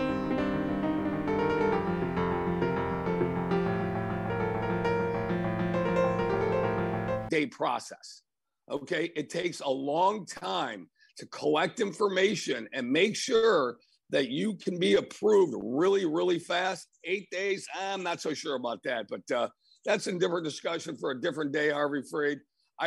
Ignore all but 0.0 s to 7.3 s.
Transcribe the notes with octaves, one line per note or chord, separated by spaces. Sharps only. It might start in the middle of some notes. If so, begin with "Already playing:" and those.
Already playing: D#3 C4
G2
D#3
C4
G2 D4
D#3
G2
D#3 D#4
G2
D4
D#3
G2 A4
A#4
D#3
A#4
G2 A4
F2 G4
F3
C3
F2 A4
F2
F3
C3 A#4
F2
F2
F3 A4
C3
F2
F3 G4
A2
F3
A2
F3
A2 A#4
F3 A4
A2
A#4
F3
A2 A#4
F3
A2
F3
A2
F3
A2 C5
F3 A#4
C5
A2
F3 A#4
G4
A2
A4
F3 C5
A2 A#4
F3
A2
C5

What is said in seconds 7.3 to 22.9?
day process. Okay, it takes a long time to collect information and make sure that you can be approved really, really fast. Eight days, I'm not so sure about that, but uh, that's a different discussion for a different day, Harvey Freed. I